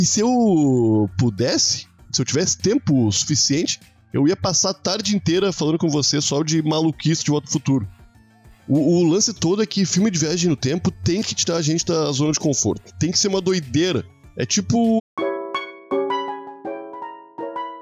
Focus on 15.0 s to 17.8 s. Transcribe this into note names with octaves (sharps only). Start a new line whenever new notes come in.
E4 G4 C#5 C#6
C#6
C#4 G4 C#5 C#6
B5
G#5
G#5
E4 G#4 C#5 G5
B5
A#5
E4 A#4 C#5 A#5
B5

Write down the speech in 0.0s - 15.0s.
se eu pudesse, se eu tivesse tempo suficiente, eu ia passar a tarde inteira falando com você só de maluquice de Volta ao Futuro. O, o, lance todo é que filme de viagem no tempo tem que tirar a gente da zona de conforto. Tem que ser uma doideira. É tipo